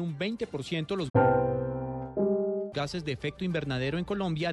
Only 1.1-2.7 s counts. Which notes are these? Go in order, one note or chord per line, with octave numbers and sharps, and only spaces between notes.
C2 B3 C4 G5 A5 F6
G3 G#3